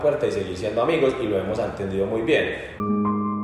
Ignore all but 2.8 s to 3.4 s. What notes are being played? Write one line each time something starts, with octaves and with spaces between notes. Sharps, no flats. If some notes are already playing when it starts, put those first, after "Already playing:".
Already playing: G#2 D6
G#3
C6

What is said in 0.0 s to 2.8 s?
puerta y seguir siendo amigos y lo hemos entendido muy bien.